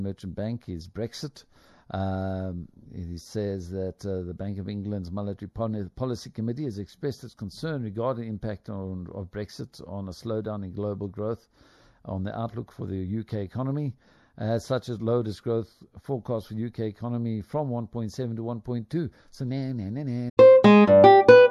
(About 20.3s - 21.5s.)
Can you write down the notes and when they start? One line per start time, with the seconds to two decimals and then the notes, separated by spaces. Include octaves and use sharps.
20.39 C5
20.64 G#3
20.87 G2
21.04 G4
21.28 B4